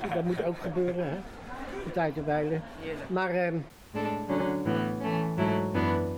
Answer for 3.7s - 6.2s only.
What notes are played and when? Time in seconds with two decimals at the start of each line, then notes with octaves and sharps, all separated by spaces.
3.93 A2 G#3 D4 A4
4.29 D3 F#3 C#4
4.65 A2 E3 B3
5.01 E3 A3 C#4
5.37 G#2 F#3 A3 E4
5.73 F#2 E3 B3 D4